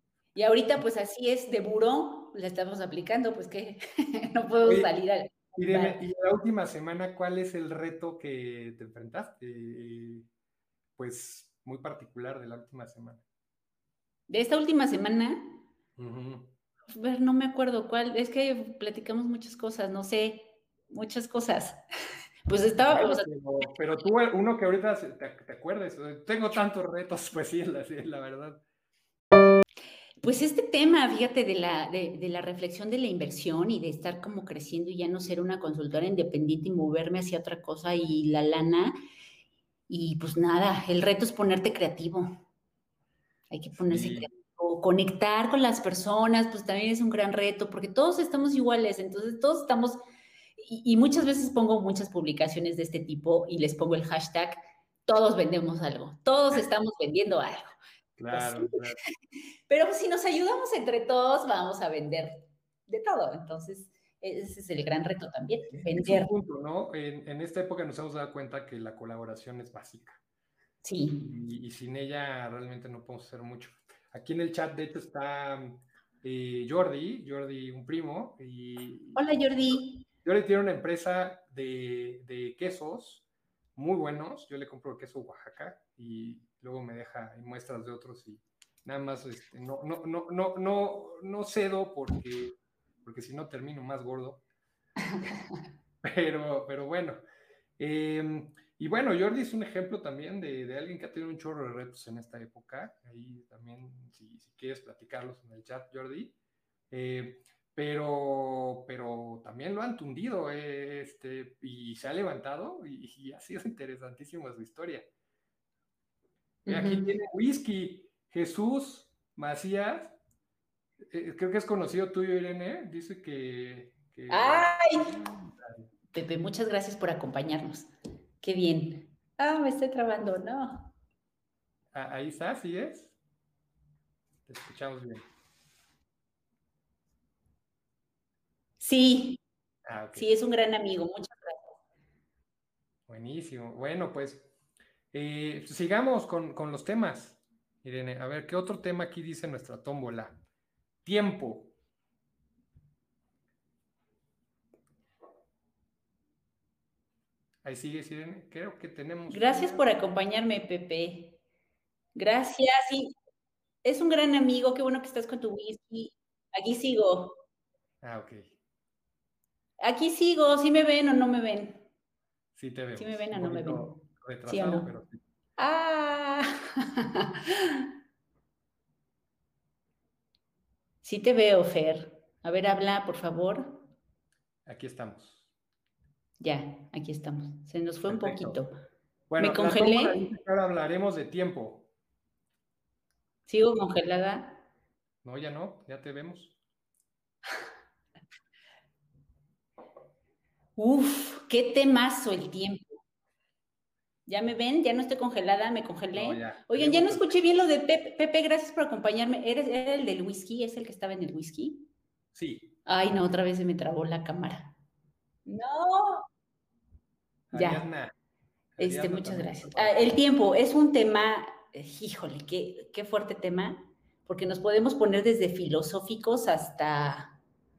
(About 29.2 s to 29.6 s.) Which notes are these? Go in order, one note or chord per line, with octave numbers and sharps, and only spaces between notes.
G3 D5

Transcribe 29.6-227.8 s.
Pues este tema, fíjate, de la, de, de, la reflexión de la inversión y de estar como creciendo y ya no ser una consultora independiente y moverme hacia otra cosa y la lana. Y pues nada, el reto es ponerte creativo. Hay que ponerse creativo. Conectar con las personas, pues también es un gran reto, porque todos estamos iguales, entonces todos estamos, y, y muchas veces pongo muchas publicaciones de este tipo y les pongo el hashtag, todos vendemos algo, todos estamos vendiendo algo. Claro, claro. Pero si nos ayudamos entre todos, vamos a vender de todo. Entonces, ese es el gran reto también, vender. Punto, ¿no? En, en, esta época nos hemos dado cuenta que la colaboración es básica. Sí. Y, y, sin ella realmente no podemos hacer mucho. Aquí en el chat, de hecho, está eh, Jordi, Jordi, un primo. Y, Hola, Jordi. Jordi tiene una empresa de, de quesos muy buenos. Yo le compro queso Oaxaca y luego me deja muestras de otros y nada más este, no, no, no, no, no, no cedo porque, porque si no termino más gordo. pero, pero bueno. Eh, y bueno, Jordi es un ejemplo también de, de, alguien que ha tenido un chorro de retos en esta época. Ahí también, si, si quieres platicarlos en el chat, Jordi. Eh, pero, pero también lo han tundido eh, este, y se ha levantado y, y ha sido interesantísima su historia. Aquí uh -huh. tiene whisky. Jesús Macías, eh, creo que es conocido tuyo, Irene. Dice que. que... ¡Ay! Pepe, muchas gracias por acompañarnos. Qué bien. Ah, me estoy trabando, ¿no? Ah, ahí está, ¿sí es? Te escuchamos bien. Sí. Ah, okay. Sí, es un gran amigo. Muchas gracias. Buenísimo. Bueno, pues eh, sigamos con, con, los temas. Irene, a ver, ¿qué otro tema aquí dice nuestra tómbola? Tiempo. Ahí sigue, Irene. Creo que tenemos. Gracias por acompañarme, Pepe. Gracias. Y es un gran amigo. Qué bueno que estás con tu whisky. Aquí sigo. Ah, ok. Aquí sigo. ¿Sí me ven o no me ven? Sí, te veo. ¿Sí me ven o no me ven? retrasado, ¿Sí o no? pero sí. Ah. Sí te veo, Fer. A ver, habla, por favor. Aquí estamos. Ya, aquí estamos. Se nos fue Perfecto. un poquito. Bueno, Me congelé. ahora hablaremos de tiempo. ¿Sigo congelada? No, ya no, ya te vemos. Uf, qué temazo el tiempo. ¿Ya me ven? ¿Ya no estoy congelada? ¿Me congelé? No, ya. Oigan, ya no escuché bien lo de Pepe. Pepe, gracias por acompañarme. ¿Eres, ¿Era el del whisky? ¿Es el que estaba en el whisky? Sí. Ay, no, otra vez se me trabó la cámara. No. Ya. Ariadna. Este, Ariadna muchas gracias. Ah, el tiempo es un tema, híjole, qué, qué fuerte tema, porque nos podemos poner desde filosóficos hasta,